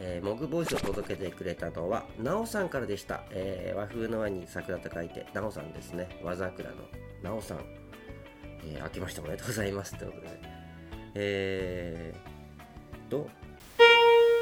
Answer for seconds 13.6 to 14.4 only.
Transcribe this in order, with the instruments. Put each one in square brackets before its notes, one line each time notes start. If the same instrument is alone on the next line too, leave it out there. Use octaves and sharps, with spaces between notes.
[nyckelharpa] A#4